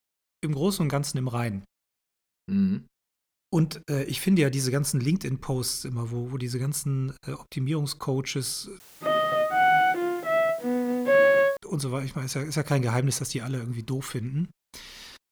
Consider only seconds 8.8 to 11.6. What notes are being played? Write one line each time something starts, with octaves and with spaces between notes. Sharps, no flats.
D#5
F#5
F4
E5
B3
C#5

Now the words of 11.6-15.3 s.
und so weiter, ich meine, ist ja, ist ja kein Geheimnis, dass die alle irgendwie doof finden.